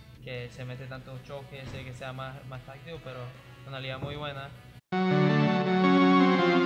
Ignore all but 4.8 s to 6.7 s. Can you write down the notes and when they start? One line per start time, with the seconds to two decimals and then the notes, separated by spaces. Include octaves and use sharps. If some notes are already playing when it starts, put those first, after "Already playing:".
4.92 F#3
5.11 D3
5.29 A3
5.47 F#3
5.66 F#3
5.84 C#4
6.01 F#3
6.20 C4
6.39 F3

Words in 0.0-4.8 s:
que se mete tantos choques, que sea más, más táctico, pero una liga muy buena